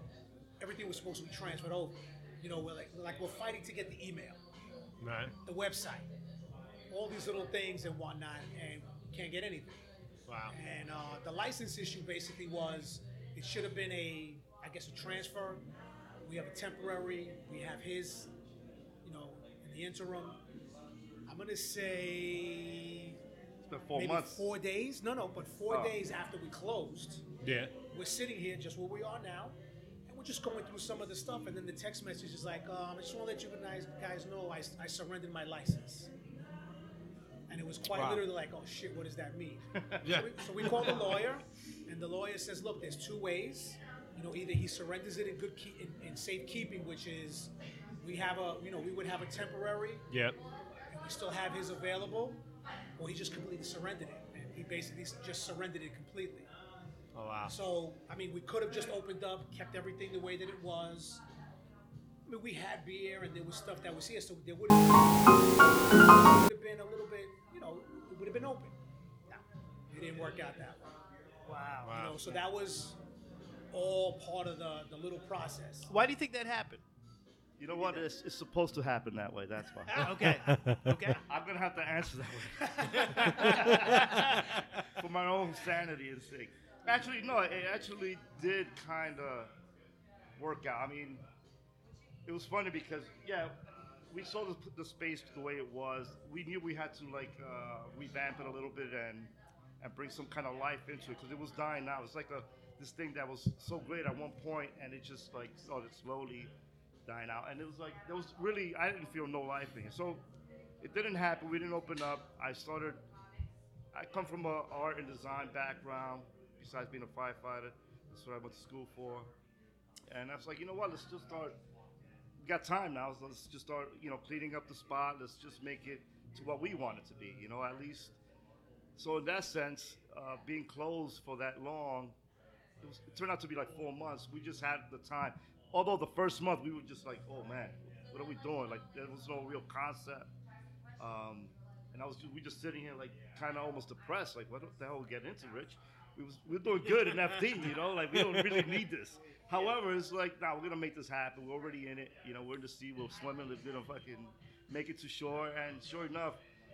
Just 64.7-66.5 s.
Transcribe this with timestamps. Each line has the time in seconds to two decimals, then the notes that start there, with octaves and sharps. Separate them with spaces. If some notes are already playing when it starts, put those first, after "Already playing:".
Already playing: G#2 D#3 G#3 G#5 C6
64.89 C6
64.94 A#5 C#6
65.27 C3 F#3 A#3 C6 D#6
65.59 C#6 F6
65.91 A#2 F3 G#3 F#6
66.00 F6
66.09 C6 D#6
66.25 A#5 C#6